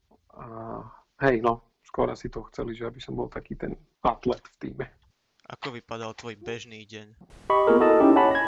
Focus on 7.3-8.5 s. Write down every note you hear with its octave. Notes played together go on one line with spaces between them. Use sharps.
G4 D#5 B5 C#6
A#3 B3 F4 G#4 A#4
E4 F#4 A4 D#5 A5
C#4 D#4 E4 G4
C#5 F#5 G#5 A5 B5
G#6 A#6